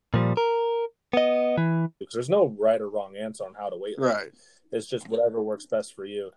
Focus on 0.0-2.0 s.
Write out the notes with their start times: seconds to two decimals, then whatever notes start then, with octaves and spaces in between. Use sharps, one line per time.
0.14 A#2 F3 G3
0.37 A#4
1.13 B3 D#5
1.58 E3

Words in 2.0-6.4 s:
because there's no right or wrong answer on how to weight. lift. Right. It's just whatever works best for you.